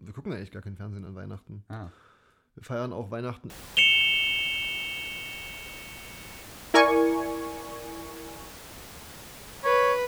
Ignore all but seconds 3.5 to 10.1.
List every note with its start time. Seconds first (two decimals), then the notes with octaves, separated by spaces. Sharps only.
3.77 C#7 E7 F7 G7
6.74 E4 A#4 D5 G#5 C#6
9.64 B4 C#5